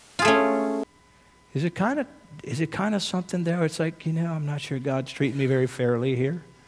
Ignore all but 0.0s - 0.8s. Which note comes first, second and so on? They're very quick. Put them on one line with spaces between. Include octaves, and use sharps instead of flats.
F4 G#4 A3 C#4